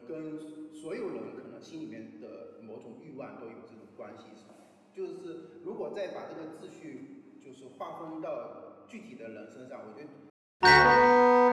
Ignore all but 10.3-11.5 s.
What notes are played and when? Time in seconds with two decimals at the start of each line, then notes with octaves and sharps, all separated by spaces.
10.63 D2 F#4 A#5 G6 B6
10.84 B3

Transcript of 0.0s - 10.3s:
跟所有人可能心里面的某种欲望都有这种关系。是就是如果再把这个秩序，就是划分到具体的人身上，我觉得